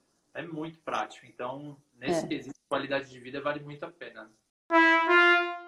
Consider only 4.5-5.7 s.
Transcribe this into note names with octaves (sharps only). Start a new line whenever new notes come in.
E4
F4